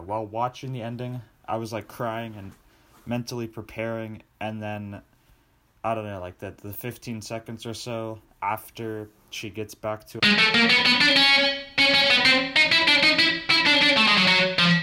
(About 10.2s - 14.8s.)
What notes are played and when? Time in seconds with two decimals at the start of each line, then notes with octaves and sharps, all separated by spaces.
10.24 G#3
10.38 A3
10.54 A#3
10.70 B3
10.86 B3
11.01 D4
11.17 C#4
11.78 C#4
11.94 C#4
12.10 B3
12.25 C4
12.56 D#4
12.72 E4
12.88 D4
13.03 D#4
13.19 E4
13.50 E4
13.66 D4
13.81 D4
13.97 A3
14.07 G#3
14.17 F#3
14.28 F#3
14.59 F3